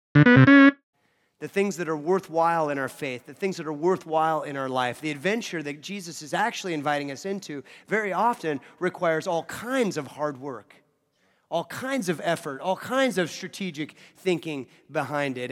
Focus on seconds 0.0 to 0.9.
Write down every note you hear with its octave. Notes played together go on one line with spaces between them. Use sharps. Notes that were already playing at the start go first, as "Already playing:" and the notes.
D3
B3
C3
C#4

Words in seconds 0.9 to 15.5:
The things that are worthwhile in our faith, the things that are worthwhile in our life, the adventure that Jesus is actually inviting us into, very often requires all kinds of hard work all kinds of effort, all kinds of strategic thinking behind it.